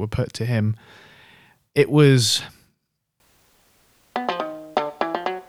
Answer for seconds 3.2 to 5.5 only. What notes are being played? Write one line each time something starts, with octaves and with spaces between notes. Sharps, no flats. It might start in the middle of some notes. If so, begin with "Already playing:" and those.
B3
F3
D#3
D3
E3
F3
F#3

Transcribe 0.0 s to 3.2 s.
were put to him. It was